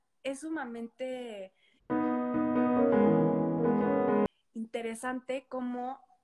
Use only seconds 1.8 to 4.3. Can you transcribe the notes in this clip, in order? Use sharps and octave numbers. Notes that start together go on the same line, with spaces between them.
B3 D#4
B3 D#4
B3 D#4
A#3 C#4
G#3 B3
E3 G#3
E3
A#3
G#3 B3
B3
A#3 C#4
G#3 B3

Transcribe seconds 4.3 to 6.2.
interesante cómo